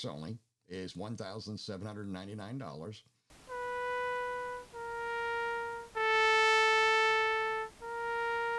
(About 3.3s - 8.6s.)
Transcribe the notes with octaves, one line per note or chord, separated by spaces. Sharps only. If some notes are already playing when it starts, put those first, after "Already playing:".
B4
A#4
A4
A#4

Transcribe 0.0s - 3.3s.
only, is $1,799.